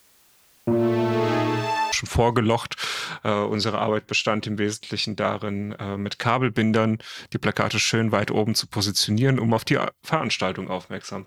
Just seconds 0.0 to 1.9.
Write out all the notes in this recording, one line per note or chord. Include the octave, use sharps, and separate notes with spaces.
A#2 A3
A3 D#4 G#4
A5